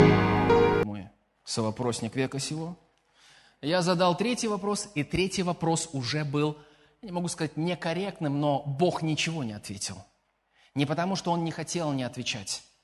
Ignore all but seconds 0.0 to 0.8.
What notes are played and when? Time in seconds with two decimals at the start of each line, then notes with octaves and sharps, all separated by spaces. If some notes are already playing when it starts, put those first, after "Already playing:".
Already playing: G#1 G#2 F#3 G#4
0.50 A#4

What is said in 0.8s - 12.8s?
мой совопросник века сего? Я задал третий вопрос, и третий вопрос уже был, я не могу сказать некорректным, но Бог ничего не ответил. Не потому, что Он не хотел не отвечать,